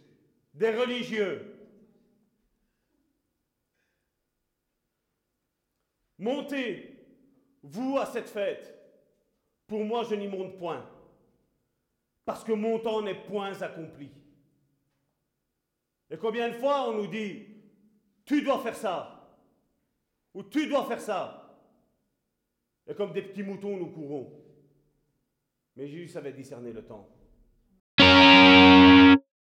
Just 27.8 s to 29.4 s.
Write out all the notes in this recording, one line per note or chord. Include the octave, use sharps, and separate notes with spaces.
C#4 A#4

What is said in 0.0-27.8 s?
Des religieux. Montez, vous, à cette fête. Pour moi, je n'y monte point parce que mon temps n'est point accompli. Et combien de fois on nous dit, tu dois faire ça, ou tu dois faire ça. Et comme des petits moutons, nous courons. Mais Jésus savait discerner le temps.